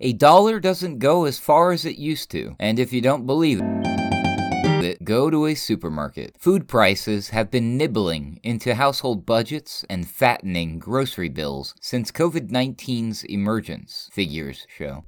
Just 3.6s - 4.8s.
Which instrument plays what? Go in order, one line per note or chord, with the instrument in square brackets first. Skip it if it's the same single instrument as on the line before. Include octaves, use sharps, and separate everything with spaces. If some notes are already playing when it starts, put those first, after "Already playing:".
Already playing: [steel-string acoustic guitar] G2 F#3 A3 C4 D#4
G5
G5
G5
G5
G5
F#5
D#3 G3 G4